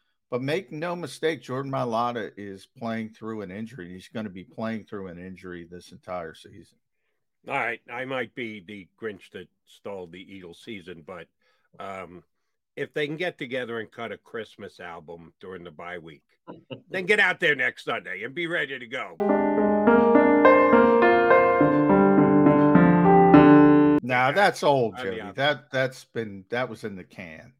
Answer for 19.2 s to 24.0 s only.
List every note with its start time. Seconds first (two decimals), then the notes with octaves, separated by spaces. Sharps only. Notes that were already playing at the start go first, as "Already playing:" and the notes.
Already playing: G#3 G4
19.29 D4
19.58 G#3
19.87 A#3
20.15 D4
20.45 C5
20.73 A#3
21.02 F4
21.30 C5
21.60 D3
21.89 G3
22.18 D3
22.46 D3
22.75 F3
23.05 G4
23.34 D3